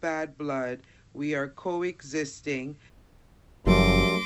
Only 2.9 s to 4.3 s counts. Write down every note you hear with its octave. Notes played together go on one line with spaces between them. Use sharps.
F#1 F#2 F3 G3 A3 C6 D6 A#6